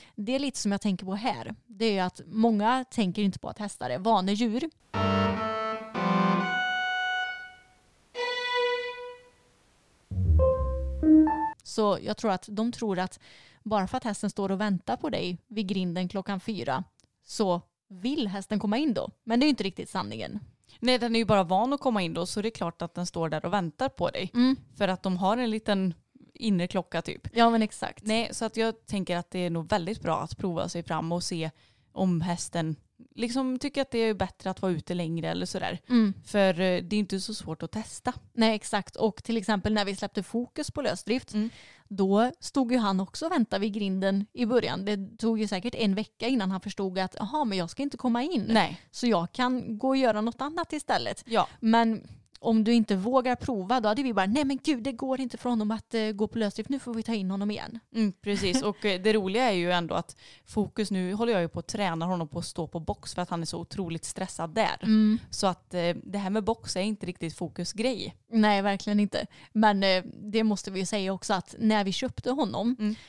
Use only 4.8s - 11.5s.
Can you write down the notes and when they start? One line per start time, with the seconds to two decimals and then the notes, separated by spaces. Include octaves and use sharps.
4.94 G2 A3 A#4
5.36 A3
5.94 F3 G3 B3
6.40 F#5
8.16 B4
10.11 F#2
10.25 D#2
10.39 C5
10.57 C2
11.03 D#4
11.27 A5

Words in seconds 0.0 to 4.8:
det är lite som jag tänker på här. Det är att många tänker inte på att hästar är vanedjur.